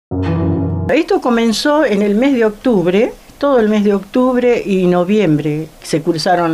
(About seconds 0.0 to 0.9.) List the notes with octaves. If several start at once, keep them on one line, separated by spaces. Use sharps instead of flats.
F#2
E3
F#2
F#2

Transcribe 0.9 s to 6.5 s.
esto comenzó en el mes de octubre, todo el mes de octubre y noviembre se cursaron